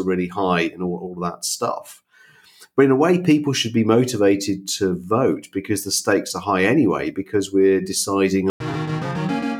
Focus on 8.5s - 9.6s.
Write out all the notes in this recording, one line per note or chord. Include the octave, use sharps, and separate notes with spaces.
B2 D#3
C#3
B2 D#3
B2 D#3
C#3 F3
D#3 F#3
A#3 C#4
A#3 C#4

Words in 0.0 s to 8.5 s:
really high and all, all that stuff. But in a way, people should be motivated to vote because the stakes are high anyway, because we're deciding